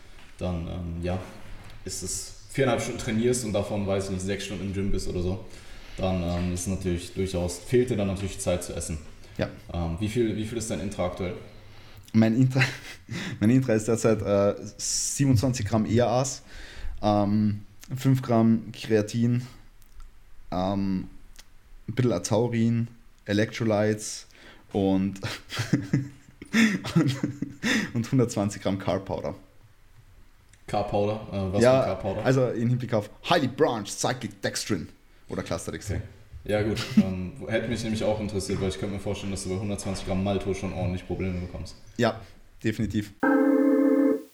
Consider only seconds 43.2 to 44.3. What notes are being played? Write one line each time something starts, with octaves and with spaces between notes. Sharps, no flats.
C4 C#4 D#4 A4 C5